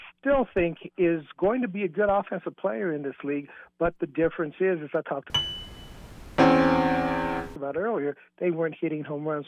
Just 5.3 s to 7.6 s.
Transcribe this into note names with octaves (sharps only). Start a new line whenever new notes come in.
F#7
E2 C4 C#4